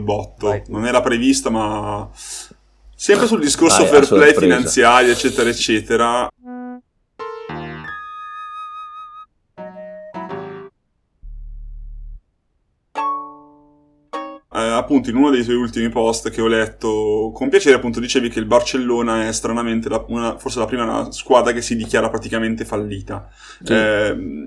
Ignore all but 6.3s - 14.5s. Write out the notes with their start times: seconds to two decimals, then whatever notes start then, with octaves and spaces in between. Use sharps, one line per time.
6.41 B3
7.19 A4 A#4 C6
7.49 D#2 F4
7.84 D#6 G#6 A6
9.58 F#3 D#5
9.75 D#5
10.14 F#3 E4 B5
10.29 G#1 F#3 G4
11.23 D1
12.95 D3 C#5 A5 C#6
14.13 C4 D#4 C#5 C#6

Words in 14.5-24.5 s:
eh, appunto in uno dei tuoi ultimi post che ho letto con piacere, appunto dicevi che il Barcellona è stranamente la, una, forse la prima squadra che si dichiara praticamente fallita. Sì. Eh,